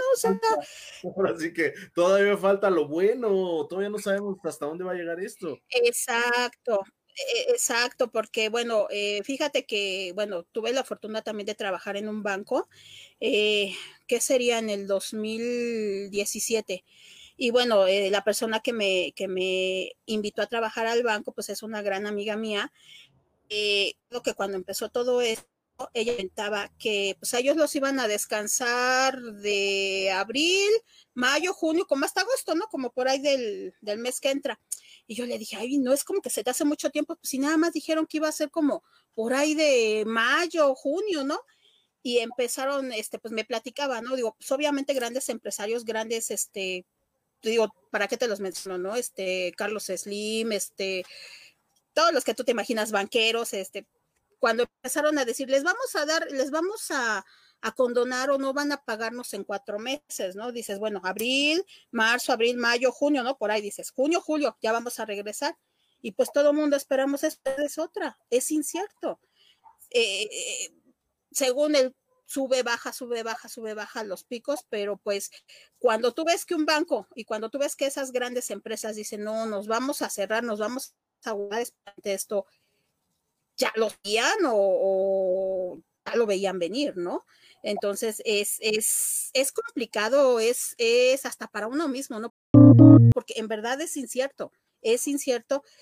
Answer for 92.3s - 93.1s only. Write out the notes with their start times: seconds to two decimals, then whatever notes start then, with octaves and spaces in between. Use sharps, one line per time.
92.54 A#2 C4 D4
92.79 C#4 D#4